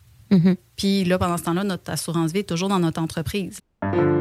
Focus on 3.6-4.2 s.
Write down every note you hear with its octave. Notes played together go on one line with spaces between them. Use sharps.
G2
F3
D3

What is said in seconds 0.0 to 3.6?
Mhm. Puis là, pendant ce temps-là, notre assurance vie est toujours dans notre entreprise.